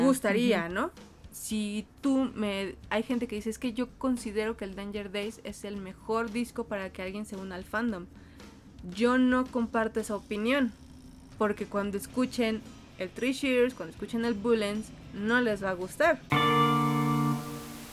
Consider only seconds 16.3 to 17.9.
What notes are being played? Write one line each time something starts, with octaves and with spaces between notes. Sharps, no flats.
D3 A#3 D5